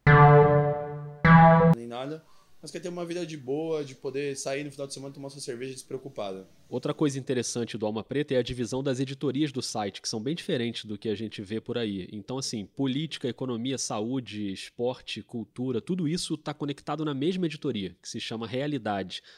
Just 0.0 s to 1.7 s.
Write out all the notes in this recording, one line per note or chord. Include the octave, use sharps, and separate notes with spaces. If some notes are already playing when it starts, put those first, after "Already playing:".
D3
E3